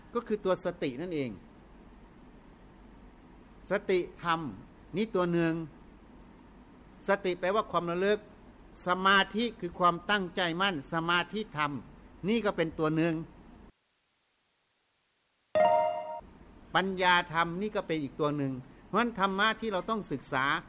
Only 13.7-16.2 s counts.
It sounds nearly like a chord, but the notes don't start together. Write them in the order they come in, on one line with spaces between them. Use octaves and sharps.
D#5 F5 A#5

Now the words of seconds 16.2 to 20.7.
ปัญญาธรรมนี่ก็เป็นอีกตัวหนึ่งเพราะฉะนั้นธรรมะที่เราต้องศึกษา